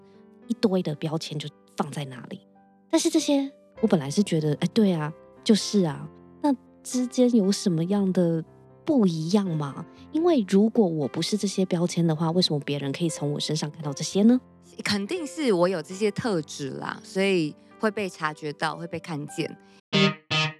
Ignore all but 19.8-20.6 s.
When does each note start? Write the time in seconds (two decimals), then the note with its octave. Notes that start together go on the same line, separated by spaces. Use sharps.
19.93 D#3 G3
20.31 D#3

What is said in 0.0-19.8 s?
一堆的标签就放在那里。但是这些我本来是觉得，哎，对啊，就是啊，那之间有什么样的不一样嘛？因为如果我不是这些标签的话，为什么别人可以从我身上看到这些呢？肯定是我有这些特质啦，所以会被察觉到，会被看见。